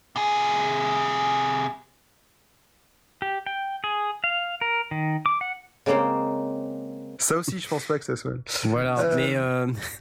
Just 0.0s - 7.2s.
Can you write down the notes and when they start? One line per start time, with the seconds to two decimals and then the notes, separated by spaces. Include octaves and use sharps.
0.16 C3 G#4
3.22 G4
3.47 G5
3.84 G#4
4.24 F5
4.61 A#4
4.91 D#3
5.26 D6
5.41 F#5
5.86 C#3 G#3 A#3 C4 C5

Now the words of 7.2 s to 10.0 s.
ça aussi je pense pas que ça soit. Voilà. Euh, Mais euh,